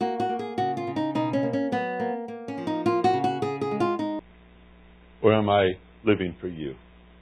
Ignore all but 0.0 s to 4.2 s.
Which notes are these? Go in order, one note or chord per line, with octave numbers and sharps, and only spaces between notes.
A#3 F#4
F#4
A#3
G#4
C#3 F#4
F4
C#3
D#4
B2 D#4
C#4
A#3
C#4
F#3 B3
A#3
A#3
C#4
F3
D#4
A#3 F4
F#4
C#3
F#4
C#3 G#4
G#4
G#3
F4
G#3 D#4